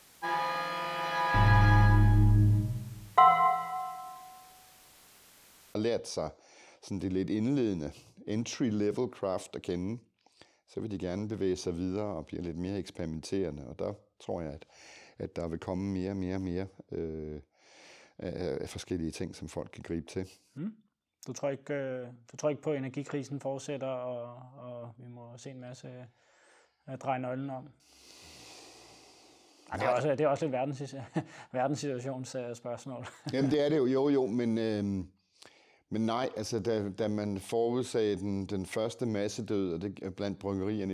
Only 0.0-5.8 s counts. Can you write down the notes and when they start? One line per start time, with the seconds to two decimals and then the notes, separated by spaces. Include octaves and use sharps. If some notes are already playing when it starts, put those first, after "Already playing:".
0.24 F3 G#5 B5
1.34 D#1 B1 G#2
3.18 F5 F#5 C6 E6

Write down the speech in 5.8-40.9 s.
lært sig sådan det lidt indledende entry-level craft at kende, så vil de gerne bevæge sig videre og blive lidt mere eksperimenterende. Og der tror jeg, at, at der vil komme mere og mere og mere øh, af, af forskellige ting, som folk kan gribe til. Mm. Du, tror ikke, øh, du tror ikke på, at energikrisen fortsætter, og, og vi må se en masse øh, dreje nøglen om? Ej, det, er også, det er også et verdens, verdenssituationsspørgsmål. Jamen det er det jo, jo, jo, men... Øh, men nej, altså da, da man forudsagde den, den første massedød og det, blandt bryggerierne